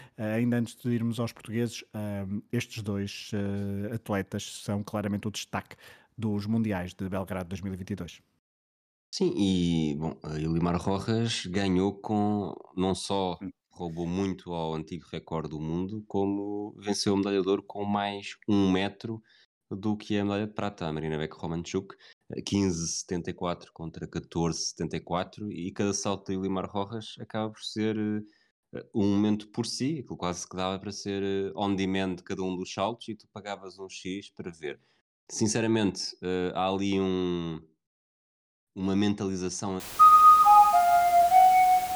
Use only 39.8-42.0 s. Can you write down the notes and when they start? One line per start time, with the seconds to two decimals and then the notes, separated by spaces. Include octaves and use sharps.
39.99 D#6
40.45 G#5
40.73 F5
41.30 F#5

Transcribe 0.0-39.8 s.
eh, ainda antes de irmos aos portugueses, eh, estes dois eh, atletas são claramente o destaque dos Mundiais de Belgrado 2022. Sim, e bom, a Elimar Rojas ganhou com não só roubou muito ao antigo recorde do mundo, como venceu o medalha de ouro com mais um metro do que a medalha de prata, a Marina Beck Romanchuk, 15,74 contra 14,74 e cada salto de Limar Rojas acaba por ser uh, um momento por si, aquilo quase que dava para ser uh, on demand cada um dos saltos e tu pagavas um X para ver. Sinceramente, uh, há ali um, uma mentalização